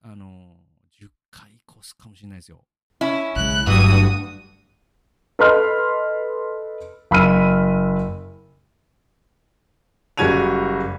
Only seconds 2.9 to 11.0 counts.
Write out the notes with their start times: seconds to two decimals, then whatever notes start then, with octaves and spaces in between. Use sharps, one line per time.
3.01 C#4 E4
3.36 B1 C#3 G#3 F#6
3.67 G1 G2 E3 F#3 A3 F#4 D#6
5.39 A4 B4 D#5 B5 C6 F6
7.11 F#1 B5 E6 F6 D#7
10.18 F#1 G3 F#4 G#6 D#7 F7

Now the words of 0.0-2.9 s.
あの 10回越すかもしれないですよ。